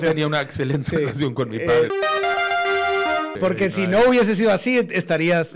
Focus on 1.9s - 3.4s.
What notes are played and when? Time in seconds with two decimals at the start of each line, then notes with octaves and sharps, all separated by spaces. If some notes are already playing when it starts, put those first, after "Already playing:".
Already playing: G4
2.02 D#5
2.23 F5
2.37 F5
2.51 F5
2.65 G4
3.05 D#4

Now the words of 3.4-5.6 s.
porque si no hubiese sido así, estarías.